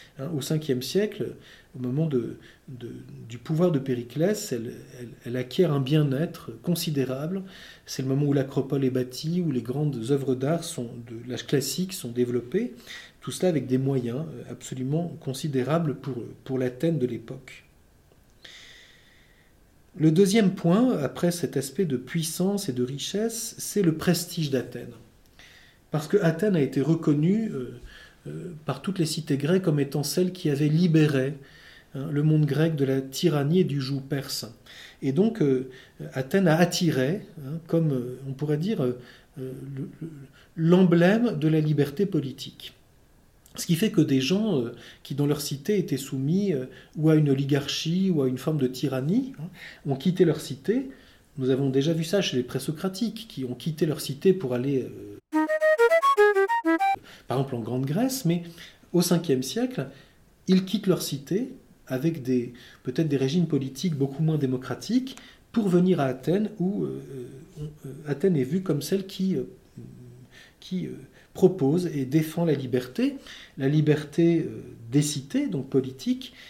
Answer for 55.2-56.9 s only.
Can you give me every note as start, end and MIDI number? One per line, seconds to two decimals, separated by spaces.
55.33 55.46 63
55.48 55.56 75
55.61 55.74 75
55.78 55.86 70
55.90 55.98 76
56.02 56.12 85
56.17 56.33 68
56.35 56.44 67
56.49 56.59 82
56.64 56.75 64
56.79 56.92 79